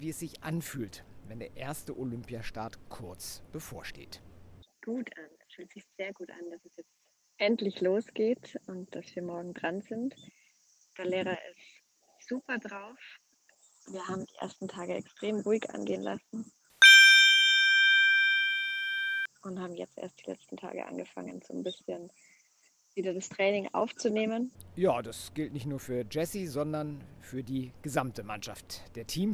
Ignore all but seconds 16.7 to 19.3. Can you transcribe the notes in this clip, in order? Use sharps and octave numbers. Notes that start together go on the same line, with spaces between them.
G6 D7 G7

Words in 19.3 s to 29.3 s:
und haben jetzt erst die letzten Tage angefangen, so ein bisschen wieder das Training aufzunehmen. Ja, das gilt nicht nur für Jesse, sondern für die gesamte Mannschaft. Der Team